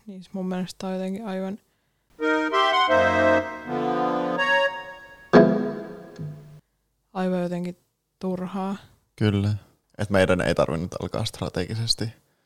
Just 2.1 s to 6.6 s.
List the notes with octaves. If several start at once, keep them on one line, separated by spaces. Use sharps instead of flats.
D#4 A#4
G4 E5 C6
F#5 C6
F#2 A#3 D#4 C5 E5
D3 F3 B3
C#5 A#5
F3 G#3 B3 E4